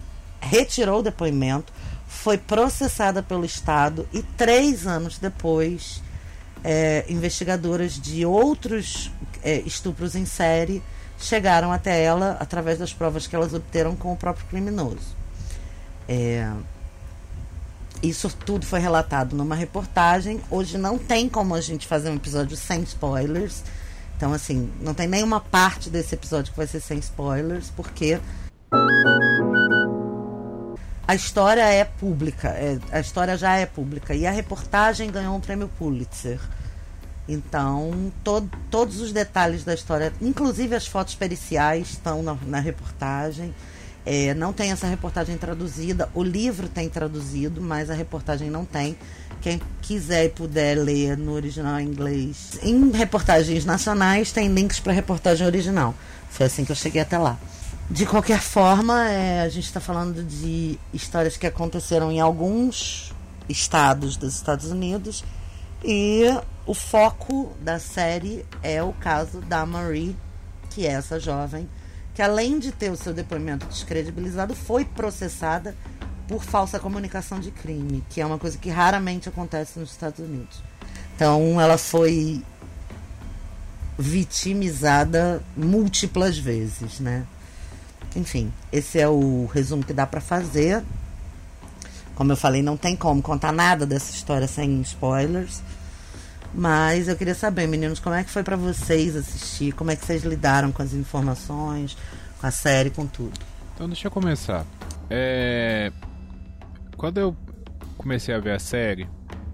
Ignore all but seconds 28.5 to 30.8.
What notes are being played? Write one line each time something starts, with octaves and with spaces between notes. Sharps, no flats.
B2 A#3 C#4 G#4 C#5 E6
G#6
B2 A#3 C#4 G#4 C#5 F#6
G#6
A#2 G#3 B3
F#6
A#2 G#3 B3 F#6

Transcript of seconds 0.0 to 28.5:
retirou o depoimento, foi processada pelo Estado e três anos depois, é, investigadoras de outros é, estupros em série chegaram até ela através das provas que elas obteram com o próprio criminoso. É, isso tudo foi relatado numa reportagem. Hoje não tem como a gente fazer um episódio sem spoilers. Então, assim, não tem nenhuma parte desse episódio que vai ser sem spoilers, porque